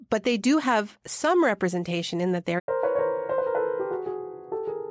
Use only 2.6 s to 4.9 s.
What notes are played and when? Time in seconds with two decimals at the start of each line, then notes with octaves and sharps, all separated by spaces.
2.68 A#4 C5
2.83 B4 C#5
2.95 C#5
2.98 A#4 C5
3.29 C5
3.38 B4
3.46 A#4
3.55 A4 B4
3.79 G4
3.91 F#4 G#4
4.06 F#4 G#4
4.52 G4 A4
4.67 G#4 A#4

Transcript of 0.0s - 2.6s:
but they do have some representation in that they're